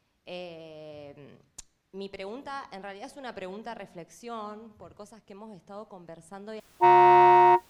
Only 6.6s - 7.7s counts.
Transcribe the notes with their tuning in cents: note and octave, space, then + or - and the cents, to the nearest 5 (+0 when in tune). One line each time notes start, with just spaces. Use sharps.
F4 +40 A#5 +0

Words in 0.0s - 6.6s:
Eh, mi pregunta en realidad es una pregunta reflexión por cosas que hemos estado conversando hoy